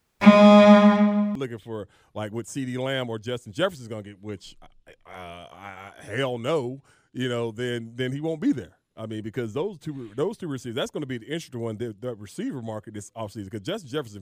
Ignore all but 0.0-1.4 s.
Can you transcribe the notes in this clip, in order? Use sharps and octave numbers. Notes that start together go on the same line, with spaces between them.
G#3